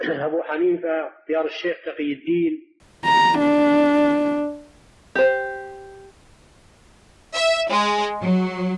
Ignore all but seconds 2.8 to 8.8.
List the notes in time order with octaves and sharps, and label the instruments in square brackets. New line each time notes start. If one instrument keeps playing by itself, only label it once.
[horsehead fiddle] A#5
D4
[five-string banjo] G4 C5
[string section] E5
G#3
F#3